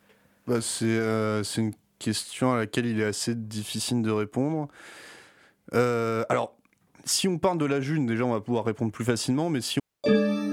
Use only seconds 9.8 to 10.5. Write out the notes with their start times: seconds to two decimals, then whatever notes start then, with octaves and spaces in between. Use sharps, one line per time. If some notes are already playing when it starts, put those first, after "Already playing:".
10.04 G#3 D4 A4 D5